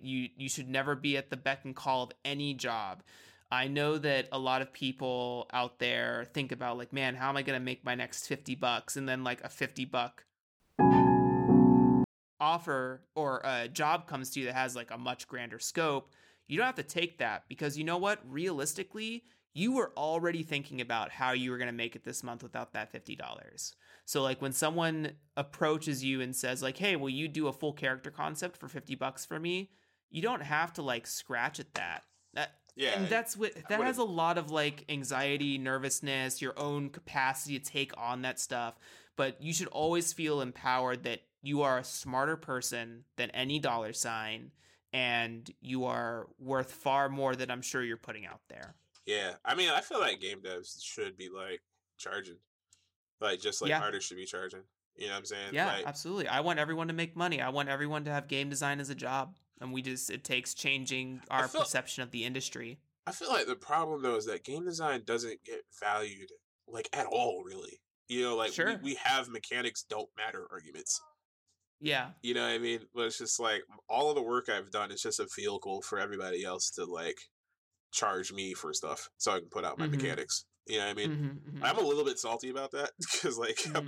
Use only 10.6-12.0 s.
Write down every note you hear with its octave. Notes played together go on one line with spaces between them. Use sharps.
C#2 B2 F#3 B3 G#5
A5
G#5
C#2 B2 F#3 B3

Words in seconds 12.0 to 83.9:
offer or a job comes to you that has like a much grander scope. You don't have to take that because you know what? Realistically, you were already thinking about how you were going to make it this month without that $50. So like when someone approaches you and says like, "Hey, will you do a full character concept for 50 bucks for me?" You don't have to like scratch at that. That Yeah, and that's what that has a lot of like anxiety, nervousness, your own capacity to take on that stuff. But you should always feel empowered that you are a smarter person than any dollar sign, and you are worth far more than I'm sure you're putting out there. Yeah, I mean, I feel like game devs should be like charging, like just like Yeah. artists should be charging. You know what I'm saying? Yeah, Like, absolutely. I want everyone to make money. I want everyone to have game design as a job, and we just it takes changing our feel- perception of the industry. I feel like the problem though is that game design doesn't get valued like at all, really. You know, like Sure. we, we have mechanics don't matter arguments. Yeah, You know what I mean? But it's just like all of the work I've done is just a vehicle for everybody else to like charge me for stuff so I can put out my Mhm. mechanics. You know what I mean? Mhm, mhm. I'm a little bit salty about that because like I'm Mhm.